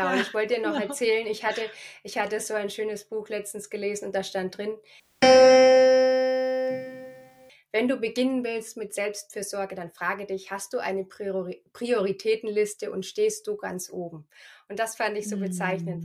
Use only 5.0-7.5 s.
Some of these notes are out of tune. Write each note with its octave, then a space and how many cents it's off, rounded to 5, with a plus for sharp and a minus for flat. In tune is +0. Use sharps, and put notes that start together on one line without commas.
C4 -20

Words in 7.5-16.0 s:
wenn du beginnen willst mit Selbstfürsorge, dann frage dich, hast du eine Priori Prioritätenliste und stehst du ganz oben? Und das fand ich so bezeichnend, mm.